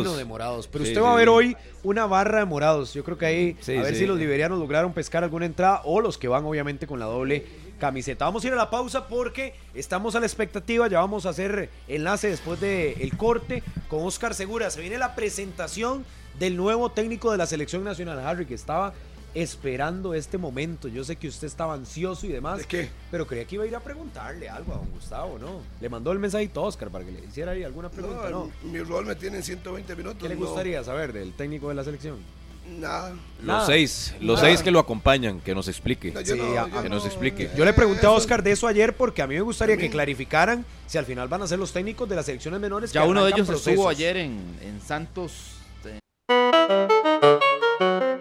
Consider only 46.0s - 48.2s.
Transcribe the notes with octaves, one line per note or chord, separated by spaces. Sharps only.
B3
E4
G3
A4
D#4
D3
C#5
A#4
F#3
C4